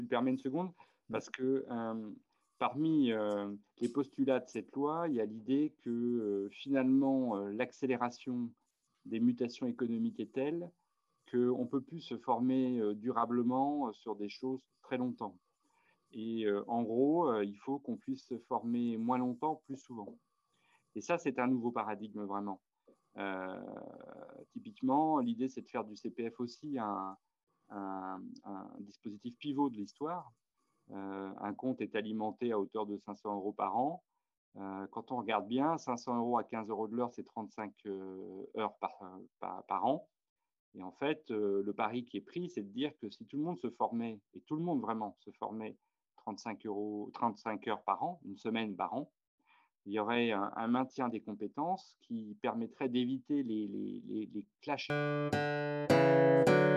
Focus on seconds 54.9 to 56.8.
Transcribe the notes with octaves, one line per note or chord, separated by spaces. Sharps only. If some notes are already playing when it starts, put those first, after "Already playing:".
Already playing: D3
D3
C#3 E3
D3 F#3